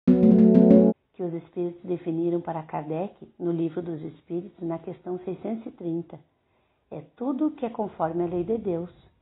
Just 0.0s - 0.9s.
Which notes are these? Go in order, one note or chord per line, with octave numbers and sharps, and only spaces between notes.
F#3 B3
A3
F#3
A3
F#3 B3
A3 C#4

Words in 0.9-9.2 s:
que os espíritos definiram para Kardec no Livro dos Espíritos, na questão 630. É tudo que é conforme a lei de Deus,